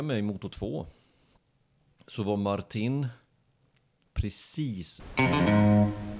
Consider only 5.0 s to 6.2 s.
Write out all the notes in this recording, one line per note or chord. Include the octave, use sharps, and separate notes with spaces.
C3
F2
D3
F2
G#2